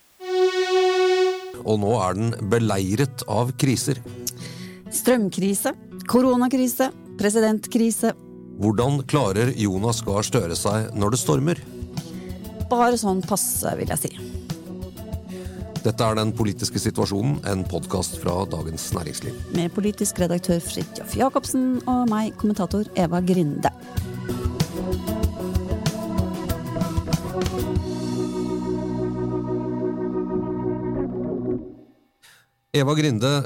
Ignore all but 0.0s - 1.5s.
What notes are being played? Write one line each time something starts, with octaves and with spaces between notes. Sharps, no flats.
F#4